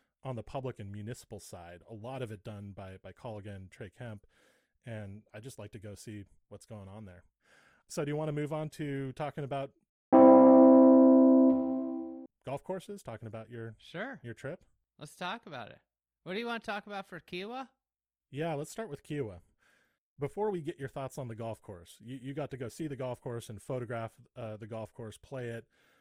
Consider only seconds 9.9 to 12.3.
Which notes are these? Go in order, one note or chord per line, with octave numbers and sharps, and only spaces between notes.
C4 E4 C5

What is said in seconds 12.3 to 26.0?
golf courses talking about your sure. your trip Let's talk about it. What do you want to talk about for Kiawah? Yeah, let's start with Kiawah. Before we get your thoughts on the golf course, you, you got to go see the golf course and photograph uh, the golf course, play it.